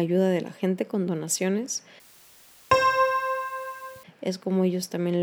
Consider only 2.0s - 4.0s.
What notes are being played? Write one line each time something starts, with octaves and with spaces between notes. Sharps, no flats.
C5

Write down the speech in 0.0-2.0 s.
ayuda de la gente, con donaciones.